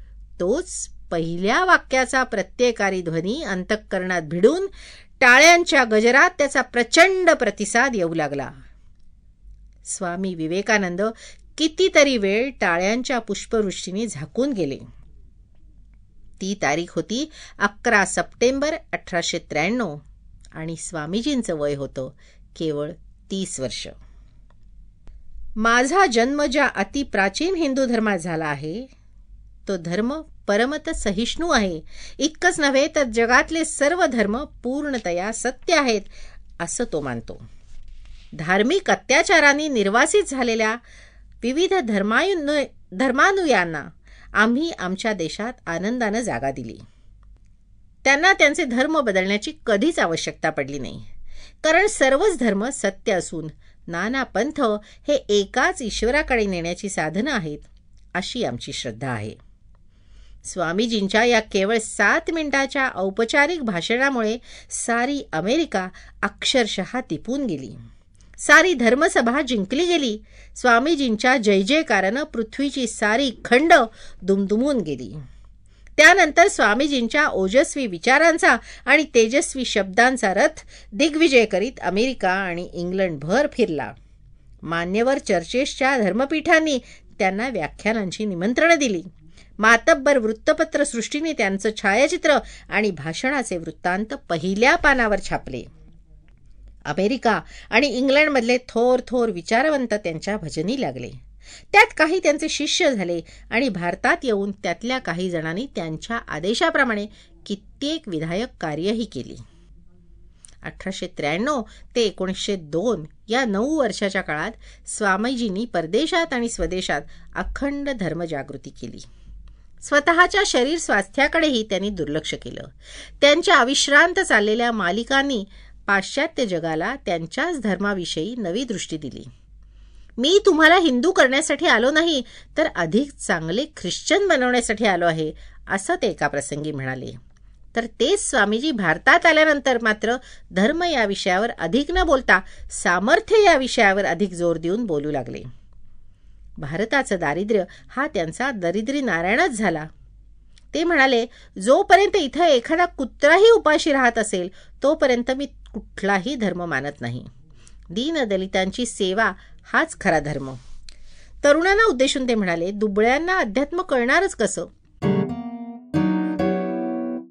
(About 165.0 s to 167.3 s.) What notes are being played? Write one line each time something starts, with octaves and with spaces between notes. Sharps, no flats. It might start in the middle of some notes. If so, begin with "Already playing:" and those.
B2 D3 F#3 G3 A3 G#4
A#3
F#3 A#3 D4 D#4
F#3 B3 E4 G4 C#5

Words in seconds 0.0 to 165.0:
तोच पहिल्या वाक्याचा प्रत्येकारी ध्वनी अंतःकरणात भिडून टाळ्यांच्या गजरात त्याचा प्रचंड प्रतिसाद येऊ लागला. स्वामी विवेकानंद कितीतरी वेळ टाळ्यांच्या पुष्पवृष्टीने झाकून गेले. ती तारीख होती अकरा सप्टेंबर अठराशे त्र्याण्णव. आणि स्वामीजींचं वय होतं केवळ तीस वर्ष. माझा जन्म ज्या अतिप्राचीन हिंदू धर्मात झाला आहे तो धर्म परमत सहिष्णू आहे. इतकंच नव्हे तर जगातले सर्व धर्म पूर्णतया सत्य आहेत असं तो मानतो. धार्मिक अत्याचारांनी निर्वासित झालेल्या विविध धर्मायु धर्मानुयांना आम्ही आमच्या देशात आनंदानं जागा दिली. त्यांना त्यांचे धर्म बदलण्याची कधीच आवश्यकता पडली नाही. कारण सर्वच धर्म सत्य असून नाना पंथ हे एकाच ईश्वराकडे नेण्याची साधनं आहेत अशी आमची श्रद्धा आहे. स्वामीजींच्या या केवळ सात मिनिटाच्या औपचारिक भाषणामुळे सारी अमेरिका अक्षरशः तिपून गेली. सारी धर्मसभा जिंकली गेली. स्वामीजींच्या जय जयकारानं पृथ्वीची सारी खंड दुमदुमून गेली. त्यानंतर स्वामीजींच्या ओजस्वी विचारांचा आणि तेजस्वी शब्दांचा रथ दिग्विजय करीत अमेरिका आणि इंग्लंड भर फिरला. मान्यवर चर्चेसच्या धर्मपीठांनी त्यांना व्याख्यानांची निमंत्रणं दिली. मातब्बर वृत्तपत्र सृष्टीने त्यांचं छायाचित्र आणि भाषणाचे वृत्तांत पहिल्या पानावर छापले. अमेरिका आणि इंग्लंडमधले थोर थोर विचारवंत त्यांच्या भजनी लागले. त्यात काही त्यांचे शिष्य झाले आणि भारतात येऊन त्यातल्या काही जणांनी त्यांच्या आदेशाप्रमाणे कित्येक विधायक कार्यही केली. अठराशे त्र्याण्णव ते एकोणीसशे दोन या नऊ वर्षाच्या काळात स्वामीजींनी परदेशात आणि स्वदेशात अखंड धर्मजागृती केली. स्वतःच्या शरीर स्वास्थ्याकडेही त्यांनी दुर्लक्ष केलं. त्यांच्या अविश्रांत चाललेल्या मालिकांनी पाश्चात्य जगाला त्यांच्याच धर्माविषयी नवी दृष्टी दिली. मी तुम्हाला हिंदू करण्यासाठी आलो नाही तर अधिक चांगले ख्रिश्चन बनवण्यासाठी आलो आहे असं ते एका प्रसंगी म्हणाले. तर तेच स्वामीजी भारतात आल्यानंतर मात्र धर्म या विषयावर अधिक न बोलता सामर्थ्य या विषयावर अधिक जोर देऊन बोलू लागले. भारताचं दारिद्र्य हा त्यांचा दरिद्री नारायणच झाला. ते म्हणाले जोपर्यंत इथं एखादा कुत्राही उपाशी राहत असेल तोपर्यंत मी कुठलाही धर्म मानत नाही. दीनदलितांची सेवा हाच खरा धर्म. तरुणांना उद्देशून ते म्हणाले दुबळ्यांना अध्यात्म कळणारच कसं?